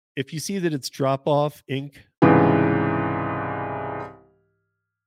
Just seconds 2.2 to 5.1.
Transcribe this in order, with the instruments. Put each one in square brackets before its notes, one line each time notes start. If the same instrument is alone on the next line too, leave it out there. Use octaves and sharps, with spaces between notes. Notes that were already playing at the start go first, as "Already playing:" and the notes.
[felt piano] C2 G#2 C#3 E3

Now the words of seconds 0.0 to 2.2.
if you see that it's drop off inc